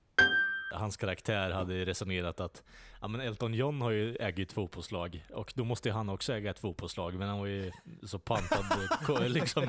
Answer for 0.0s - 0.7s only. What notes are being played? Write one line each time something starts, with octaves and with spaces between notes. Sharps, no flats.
G6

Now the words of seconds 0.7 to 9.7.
hans karaktär hade resonerat att ja, men Elton John har ju äger ett fotbollslag och då måste ju han också äga ett fotbollslag men han var ju så pantad ko- liksom,